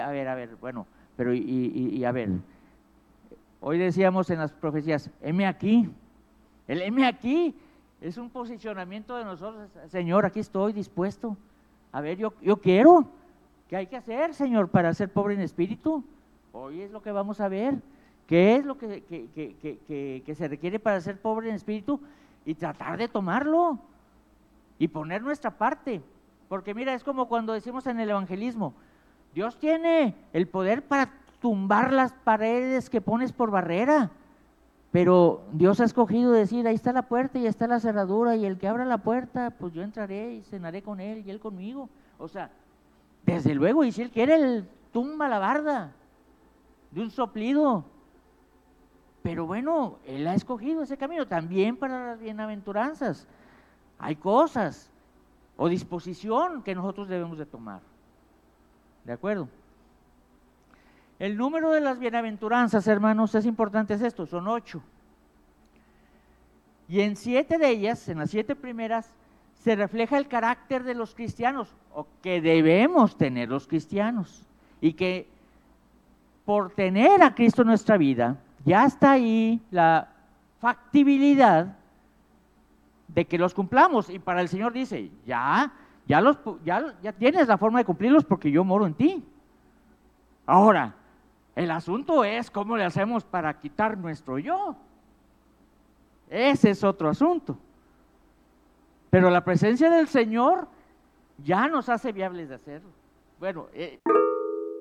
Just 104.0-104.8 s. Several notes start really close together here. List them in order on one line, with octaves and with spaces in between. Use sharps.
E4 A4 G#4 B4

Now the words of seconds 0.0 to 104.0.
a ver, a ver, bueno, pero y, a ver, hoy decíamos en las profecías, heme aquí, el heme aquí es un posicionamiento de nosotros, Señor, aquí estoy dispuesto, a ver, yo, yo quiero, ¿qué hay que hacer, Señor, para ser pobre en espíritu? Hoy es lo que vamos a ver, ¿qué es lo que, que se requiere para ser pobre en espíritu? Y tratar de tomarlo y poner nuestra parte. Porque mira, es como cuando decimos en el evangelismo, Dios tiene el poder para tumbar las paredes que pones por barrera. Pero Dios ha escogido decir, ahí está la puerta y está la cerradura y el que abra la puerta, pues yo entraré y cenaré con él y él conmigo. O sea, desde luego, y si él quiere, él tumba la barda de un soplido. Pero bueno, él ha escogido ese camino también para las bienaventuranzas. Hay cosas o disposición que nosotros debemos de tomar. ¿De acuerdo? El número de las bienaventuranzas, hermanos, es importante, es esto, son ocho. Y en siete de ellas, en las siete primeras, se refleja el carácter de los cristianos, o que debemos tener los cristianos. Y que por tener a Cristo en nuestra vida, ya está ahí la factibilidad de que los cumplamos. Y para el Señor dice, ya, ya, los, ya, ya tienes la forma de cumplirlos porque yo moro en ti. Ahora, el asunto es cómo le hacemos para quitar nuestro yo. Ese es otro asunto. Pero la presencia del Señor ya nos hace viables de hacerlo. Bueno, eh,